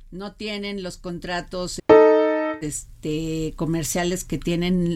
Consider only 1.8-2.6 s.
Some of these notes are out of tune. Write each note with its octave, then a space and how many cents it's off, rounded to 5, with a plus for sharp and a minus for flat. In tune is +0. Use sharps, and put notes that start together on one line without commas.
D#4 +0 A4 +5